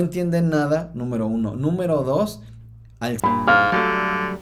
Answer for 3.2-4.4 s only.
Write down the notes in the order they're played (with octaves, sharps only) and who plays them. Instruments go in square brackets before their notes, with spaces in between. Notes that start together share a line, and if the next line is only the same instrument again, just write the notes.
[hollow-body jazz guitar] G2 A#2 [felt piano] B5
[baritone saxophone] G#2 [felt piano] F5 F6
[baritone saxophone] D3 [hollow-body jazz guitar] F#3 G3 A3